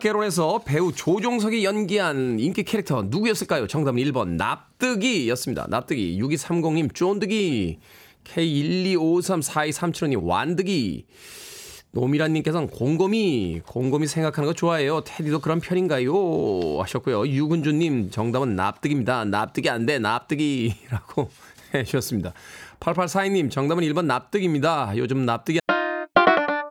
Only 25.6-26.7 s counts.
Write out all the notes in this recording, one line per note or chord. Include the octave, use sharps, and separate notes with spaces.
D#4 F4
F4 G4
E4 F#4
D4
D4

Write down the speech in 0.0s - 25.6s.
개론에서 배우 조종석이 연기한 인기 캐릭터 누구였을까요? 정답은 1번 납득이였습니다. 납득이 6230님 쫀득이 K125342375님 완득이 노미란님께서는 곰곰이, 곰곰이 생각하는 거 좋아해요. 테디도 그런 편인가요? 하셨고요. 유근주님, 정답은 납득입니다. 납득이 안 돼, 납득이 라고 해주셨습니다. 8842님, 정답은 1번 납득입니다. 요즘 납득이